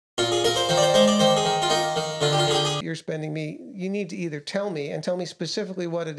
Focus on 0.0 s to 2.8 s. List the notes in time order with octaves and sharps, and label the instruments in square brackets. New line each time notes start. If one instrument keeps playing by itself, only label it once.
[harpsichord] A#2 F4
G#4
A#2 A#4
C5
D#3 C5
D5
C5
G#3 C5
D5
D#3 C5
G#4
D#3
F4
A#3 D#4
D#3
D3 F4
G4
F4
D3 G#4
G4
G#4